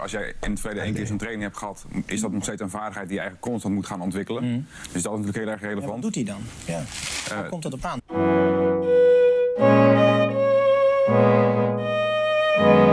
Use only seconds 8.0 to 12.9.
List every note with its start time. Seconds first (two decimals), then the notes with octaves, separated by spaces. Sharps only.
8.10 F#2 E3 B3
8.85 B4
9.59 A#2 G#3 C#4 C#5
9.97 D#5
10.34 C#5
11.08 A#2 G#3 B3
11.82 D#5
12.57 F#2 D#3 G#3 B3